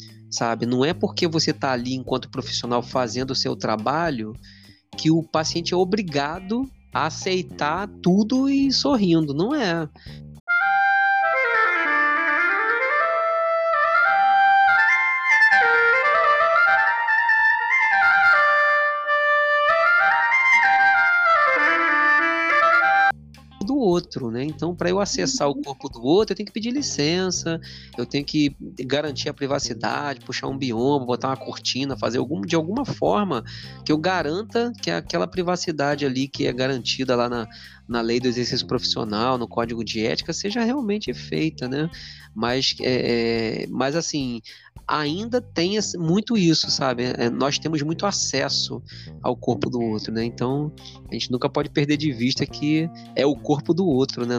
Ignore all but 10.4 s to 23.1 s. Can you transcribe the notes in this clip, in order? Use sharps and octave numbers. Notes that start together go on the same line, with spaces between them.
F5
G5
E5
C5
A#4
A4
F4
E4
D4
E4
D4
F4
G4
A4
A#4
C5
D5
E5
D5
E5
F5
G5
F5
A5
C6
A5
A5
G5
A#4
C5
D5
E5
D5
E5
F5
G5
A5
A#5
A#5
A5
A#5
A5
A#5
A#5
C6
A5
G5
F5
G5
F5
D5
D5
E5
F5
G5
A#5
A#5
C6
C6
A#5
G5
G5
F5
E5
D5
C5
D4
E4
E4
D4
E4
D5
E5
F5
G5